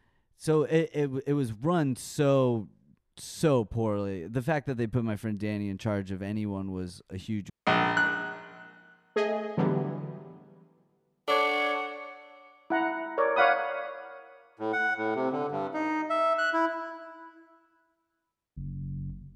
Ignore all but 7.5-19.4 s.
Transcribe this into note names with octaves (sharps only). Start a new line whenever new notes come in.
A#1
F#6
A3 G#4 D#5
A2 D3 E3 F#3 G3 B3
D4 A4 C#5 F#5 D6
E4 F#5 A#5
A#4 C#5 D5
C#5 D5 F5 F#5 B5 D#6
A2
F#5
A2
C3
D3
G2
D#4
E5
F#6
E4
F#1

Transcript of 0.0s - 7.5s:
so it, it, it was run so, so poorly. The fact that they put my friend Danny in charge of anyone was a huge